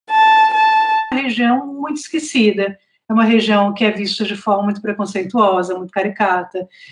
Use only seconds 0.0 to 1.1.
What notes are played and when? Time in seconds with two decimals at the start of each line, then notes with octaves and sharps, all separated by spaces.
0.11 A5
0.54 A5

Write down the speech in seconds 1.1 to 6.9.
região muito esquecida, é uma região que é vista de forma muito preconceituosa, muito caricata.